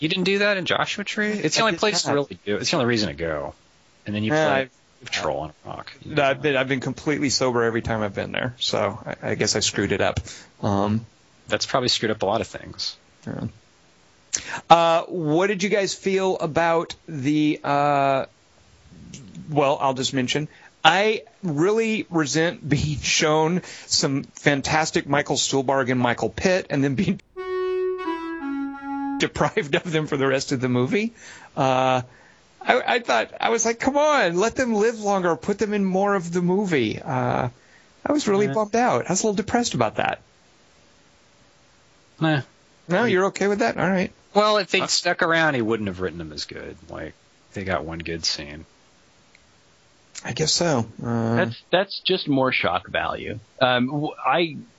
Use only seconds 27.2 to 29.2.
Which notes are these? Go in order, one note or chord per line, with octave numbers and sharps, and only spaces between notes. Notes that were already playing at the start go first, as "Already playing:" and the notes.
F#4
F#4
E4
C#4
C#4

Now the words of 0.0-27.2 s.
You didn't do that in Joshua Tree? It's the I only did place to really do. It's the only reason to go. And then you Yeah, play I've- troll on rock. No, I've been, I've been completely sober every time I've been there, so I, I guess I screwed it up. Um, That's probably screwed up a lot of things. yeah. Uh, what did you guys feel about the? Uh, well, I'll just mention. I really resent being shown some fantastic Michael Stuhlbarg and Michael Pitt, and then being